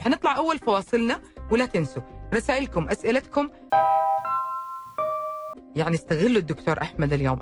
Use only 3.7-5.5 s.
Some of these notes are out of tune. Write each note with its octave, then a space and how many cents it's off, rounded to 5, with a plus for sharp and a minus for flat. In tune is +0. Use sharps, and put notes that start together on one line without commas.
E5 -45 G5 +15 B5 +0
C6 +0 E6 +40
D#5 +0 D6 -10